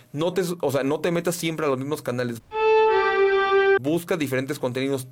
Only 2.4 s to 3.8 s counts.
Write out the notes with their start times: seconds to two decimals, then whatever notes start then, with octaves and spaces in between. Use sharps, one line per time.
2.53 A4
2.91 G4
3.29 G4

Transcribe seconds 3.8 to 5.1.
Busca diferentes contenidos.